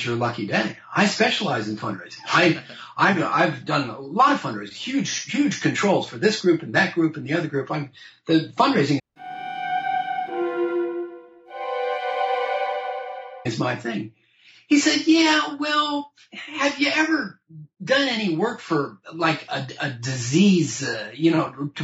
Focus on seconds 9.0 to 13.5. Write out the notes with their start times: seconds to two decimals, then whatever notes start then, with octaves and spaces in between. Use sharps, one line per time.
9.21 F#5 G5
10.31 F4 B4
11.51 B4 C5 D5 F#5 G5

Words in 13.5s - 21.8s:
is my thing. He said, yeah, well, have you ever done any work for like a, a disease, uh, you know, to